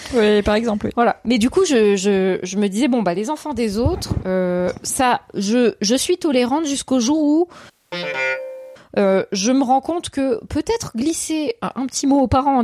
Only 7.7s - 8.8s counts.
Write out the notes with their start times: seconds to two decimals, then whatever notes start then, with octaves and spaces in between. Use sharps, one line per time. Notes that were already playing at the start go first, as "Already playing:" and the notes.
7.92 F3
8.03 D3
8.14 C3